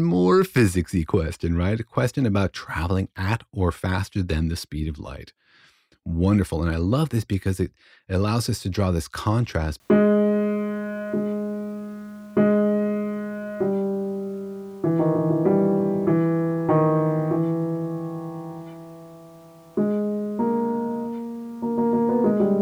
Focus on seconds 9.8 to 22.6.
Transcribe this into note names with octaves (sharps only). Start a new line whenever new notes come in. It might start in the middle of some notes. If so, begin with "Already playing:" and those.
G#3
G#3
G#3
G3
E3
D#3
E3
E3
G3
E3
D#3
E3
G#3
A#3
A#3
A#3
A#3
B3
G#3
G3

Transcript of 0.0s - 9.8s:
more physicsy question, right? A question about traveling at or faster than the speed of light. Wonderful. And I love this because it allows us to draw this contrast